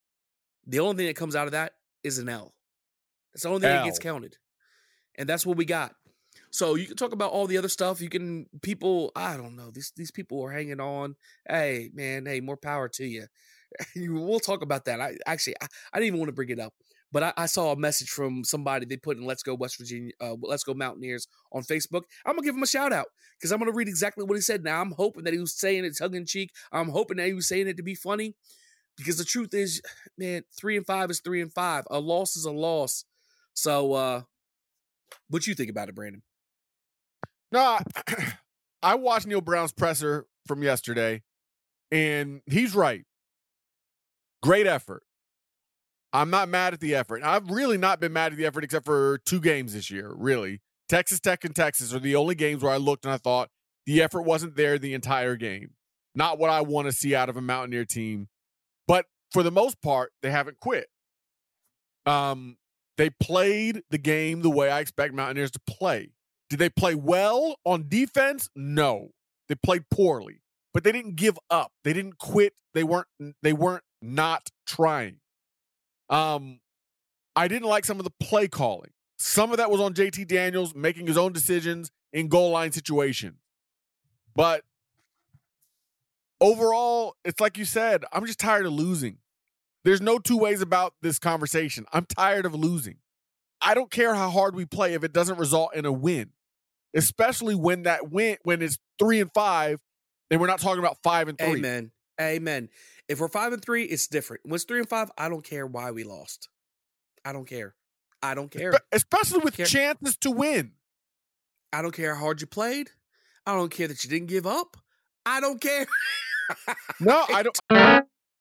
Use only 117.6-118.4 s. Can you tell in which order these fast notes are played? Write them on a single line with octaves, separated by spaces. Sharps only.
A3 G3 A#4 B3 C#4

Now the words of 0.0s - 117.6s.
The only thing that comes out of that is an L. That's the only thing that gets counted. And that's what we got. So you can talk about all the other stuff. You can people, I don't know. These these people are hanging on. Hey, man, hey, more power to you. we'll talk about that. I actually I, I didn't even want to bring it up. But I, I saw a message from somebody they put in Let's Go West Virginia, uh, Let's Go Mountaineers on Facebook. I'm gonna give him a shout out because I'm gonna read exactly what he said. Now I'm hoping that he was saying it tongue in cheek. I'm hoping that he was saying it to be funny because the truth is, man, three and five is three and five. A loss is a loss. So, uh, what you think about it, Brandon? No, I- I watched Neal Brown's presser from yesterday, and he's right. Great effort. I'm not mad at the effort. I've really not been mad at the effort except for two games this year, really. Texas Tech and Texas are the only games where I looked and I thought the effort wasn't there the entire game. Not what I want to see out of a Mountaineer team. For the most part, they haven't quit. Um, they played the game the way I expect Mountaineers to play. Did they play well on defense? No. They played poorly. But they didn't give up. They didn't quit. They weren't they weren't not trying. Um I didn't like some of the play calling. Some of that was on JT Daniels making his own decisions in goal line situations. But overall, it's like you said, I'm just tired of losing. There's no two ways about this conversation. I'm tired of losing. I don't care how hard we play if it doesn't result in a win, especially when that win when it's three and five, and we're not talking about five and three. Amen. Amen. If we're five and three, it's different. When it's three and five, I don't care why we lost. I don't care. I don't care. Especially with chances to win. I don't care how hard you played. I don't care that you didn't give up. I don't care. No, I don't.